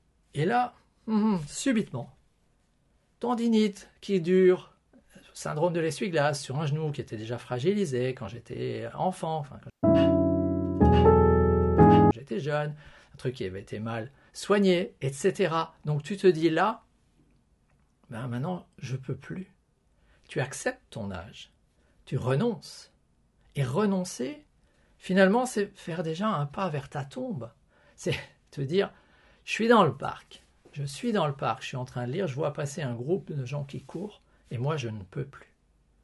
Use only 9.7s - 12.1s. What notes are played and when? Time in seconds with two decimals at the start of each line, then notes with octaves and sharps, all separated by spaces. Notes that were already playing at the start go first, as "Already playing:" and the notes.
9.83 F#2 D3 F#3 E4 E5
10.80 E2 B2 F#3 G#4 G#5
11.05 A4 A5
11.78 G#2 E3 B3 D4 G#4 G#5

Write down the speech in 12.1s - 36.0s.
j'étais jeune, un truc qui avait été mal soigné, etc. Donc tu te dis là, ben maintenant je peux plus. Tu acceptes ton âge, tu renonces. Et renoncer, finalement, c'est faire déjà un pas vers ta tombe. C'est te dire, je suis dans le parc, je suis dans le parc, je suis en train de lire, je vois passer un groupe de gens qui courent, et moi je ne peux plus.